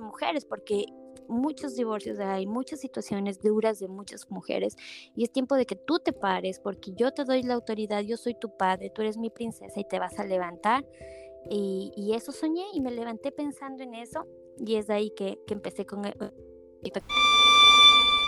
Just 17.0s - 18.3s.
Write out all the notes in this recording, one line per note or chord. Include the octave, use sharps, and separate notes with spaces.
D6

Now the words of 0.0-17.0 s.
mujeres, porque muchos divorcios hay, muchas situaciones duras de muchas mujeres y es tiempo de que tú te pares porque yo te doy la autoridad, yo soy tu padre, tú eres mi princesa y te vas a levantar. Y, eso soñé y me levanté pensando en eso y es de ahí que, empecé con esto